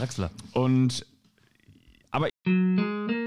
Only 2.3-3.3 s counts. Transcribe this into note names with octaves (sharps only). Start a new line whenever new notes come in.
F#3
G#3
A#3